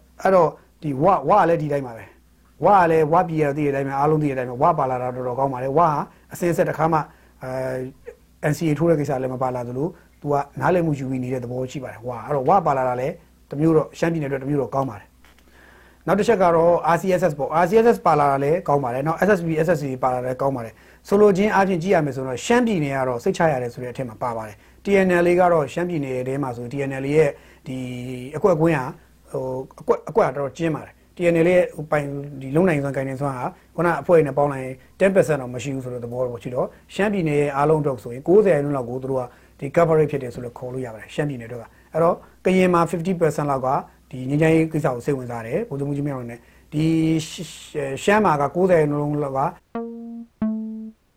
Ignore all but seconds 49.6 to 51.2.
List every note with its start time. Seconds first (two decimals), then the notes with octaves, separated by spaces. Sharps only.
49.75 A#3
50.42 A3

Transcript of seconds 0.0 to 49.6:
အဲ့တော့ဒီဝဝကလည်းဒီတိုင်းပါပဲဝကလည်းဝပြည်ရတဲ့တိုင်းမှာအားလုံးသိတဲ့အတိုင်းမှာဝပါလာတာတော်တော်ကောင်းပါတယ်ဝကအစင်းဆက်တစ်ခါမှ အဲ NCA ထိုးတဲ့ကိစ္စလည်းမပါလာသလို သူကနားလည်မှုယူပြီးနေတဲ့သဘောရှိပါတယ်ဝါအဲ့တော့ဝါပါလာတာလည်းတမျိုးတော့ရှမ်းပြည်နယ်အတွက်တမျိုးတော့ကောင်းပါတယ် နောက်တစ်ချက်ကတော့ RCSS ပေါ့ RCSS ပါလာတာလည်းကောင်းပါတယ်နောက် SSB SSC ပါလာလည်းကောင်းပါတယ် ဆိုလိုချင်းအပြင်ကြည့်ရမယ်ဆိုတော့ရှမ်းပြည်နယ်ကတော့စိတ်ချရတယ်ဆိုတဲ့အထက်မှာပါပါတယ် TNL လေးကတော့ရှမ်းပြည်နယ်ထဲမှာဆို TNL ရဲ့ ဒီအကွက်ကွင်းဟာဟို အကွက်အကွက်တော့ကျင်းပါတယ် TNL ရဲ့ဟိုပိုင် ဒီလုံနိုင်စွမ်းကိုင်းနေစွမ်းဟာခုနအဖွဲ့နဲ့ပေါင်းလိုက်ရင်10%တော့မရှိဘူးဆိုတော့သဘောတော့ရှိတော့ရှမ်းပြည်နယ်ရဲ့အားလုံးတော့ဆိုရင်90ရာခိုင်နှုန်းလောက်ကိုသူတို့က ဒီ coverage ဖြစ်တယ်ဆိုလို့ခေါ်လို့ရပါတယ်ရှမ်းပြည်နယ်တော့ အဲ့တော့ကရင်မှာ50%လောက်က ဒီငញ្ញရေးကိစ္စကိုစိတ်ဝင်စားတယ်ဗိုလ်ချုပ်မှုကြီးမြောက်နေဒီ ရှမ်းမှာက90ရာခိုင်နှုန်းလောက်က